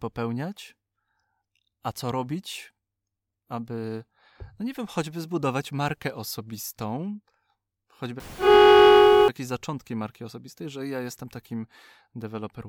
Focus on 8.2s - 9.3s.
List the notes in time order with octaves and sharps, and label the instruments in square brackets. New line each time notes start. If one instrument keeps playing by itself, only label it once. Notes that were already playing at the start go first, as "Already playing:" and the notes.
[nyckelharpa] F#4 G#4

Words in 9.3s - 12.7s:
jakieś zaczątki marki osobistej, że ja jestem takim developer